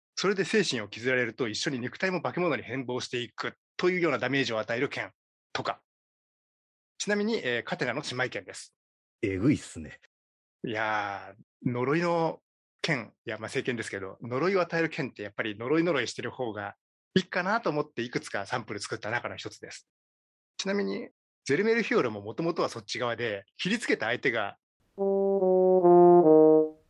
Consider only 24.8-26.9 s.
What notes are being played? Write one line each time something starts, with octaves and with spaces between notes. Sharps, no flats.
G3
F#3
F3
D#3